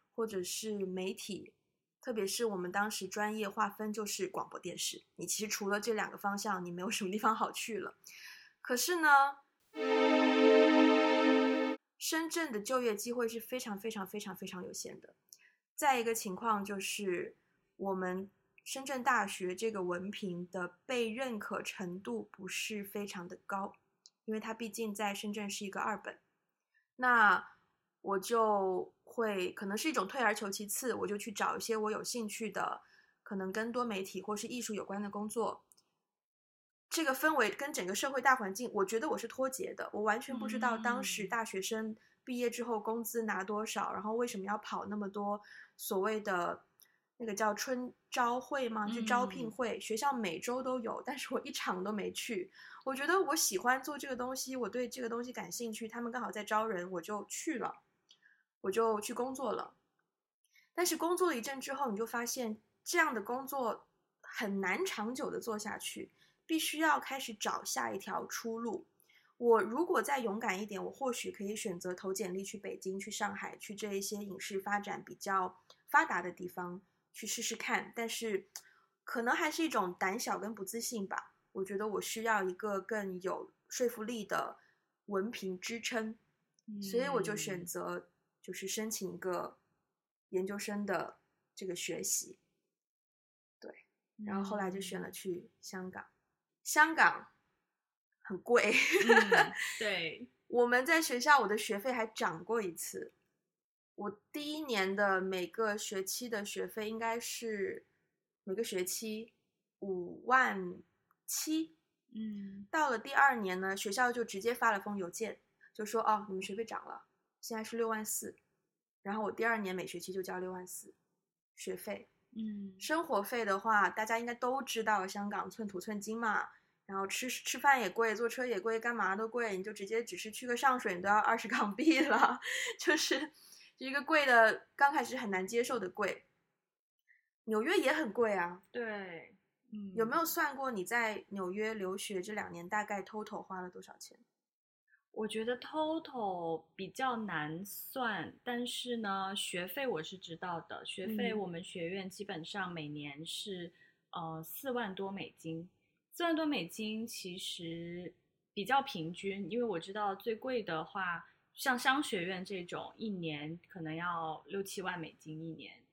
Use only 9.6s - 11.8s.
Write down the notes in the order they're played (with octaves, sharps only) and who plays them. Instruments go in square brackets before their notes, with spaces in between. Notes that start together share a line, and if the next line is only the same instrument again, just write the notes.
[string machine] C4 D#4 A4